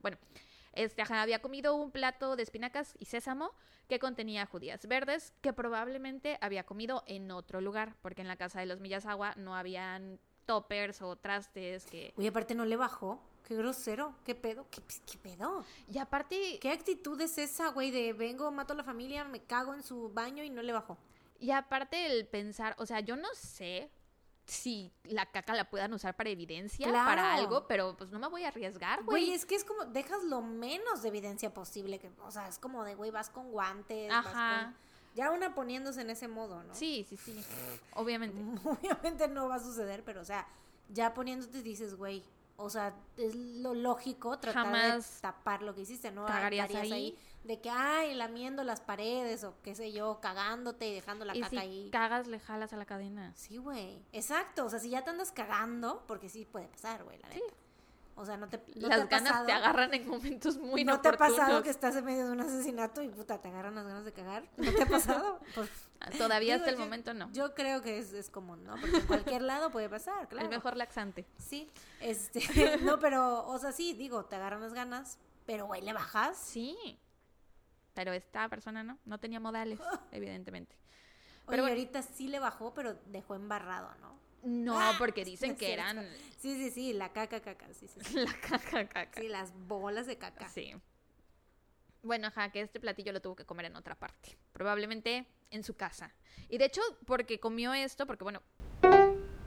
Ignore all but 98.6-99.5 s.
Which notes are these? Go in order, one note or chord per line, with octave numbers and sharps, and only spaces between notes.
F#4
G4